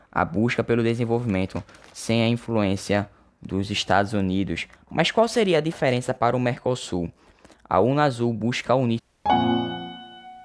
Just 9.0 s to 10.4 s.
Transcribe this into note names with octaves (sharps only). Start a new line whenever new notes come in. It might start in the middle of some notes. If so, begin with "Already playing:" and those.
G#5
A#2 F3 C4 F#5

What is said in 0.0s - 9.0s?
a busca pelo desenvolvimento sem a influência dos Estados Unidos. Mas qual seria a diferença para o Mercosul? A Unazul busca unir